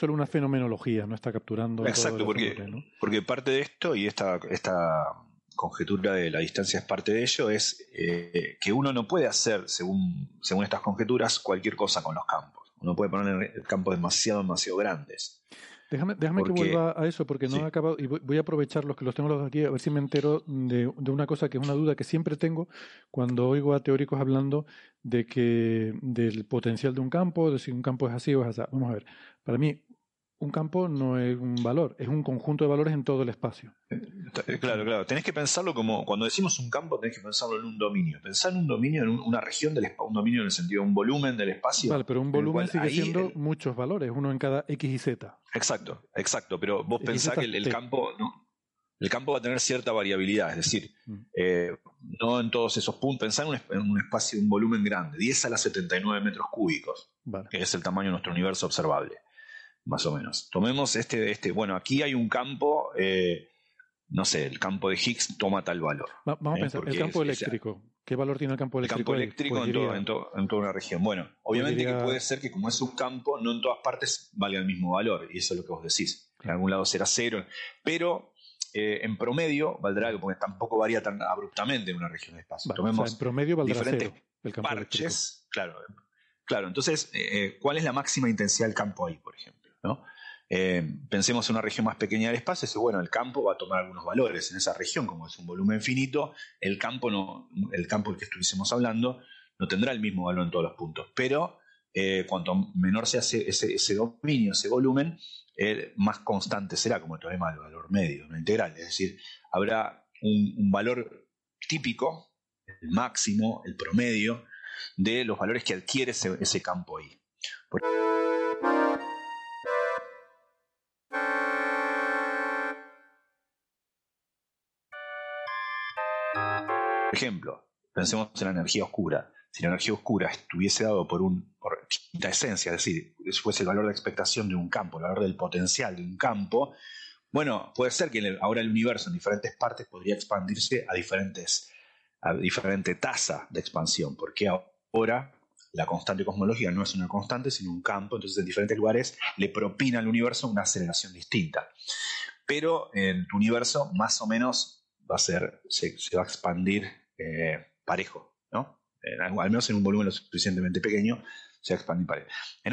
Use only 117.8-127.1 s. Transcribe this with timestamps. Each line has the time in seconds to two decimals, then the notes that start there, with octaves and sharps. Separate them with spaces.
117.82 E4 A4 B4
118.63 C#4 D#4 F4 A#4 C5 D5
118.98 A#5
119.65 B4 C5 D5 E5
121.13 C#4 D4 A4 C5 G5 C#6
124.92 D5 F#5
125.47 C6 D6 G#6 A6
125.97 C5 D#5 G5 A5
126.35 G#2 G4 G#5 D#6 E6 G#6
126.68 F4 G4 A4 C5 C#5 G5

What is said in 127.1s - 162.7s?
ejemplo, Pensemos en la energía oscura. Si la energía oscura estuviese dado por un por esencia, es decir, fuese el valor de expectación de un campo, el valor del potencial de un campo, bueno, puede ser que ahora el universo en diferentes partes podría expandirse a diferentes a diferente tasa de expansión, porque ahora la constante cosmológica no es una constante, sino un campo, entonces en diferentes lugares le propina al universo una aceleración distinta. Pero tu universo más o menos va a ser, se, va a expandir eh, parejo, ¿no? al menos en un volumen lo suficientemente pequeño, se expande parejo. En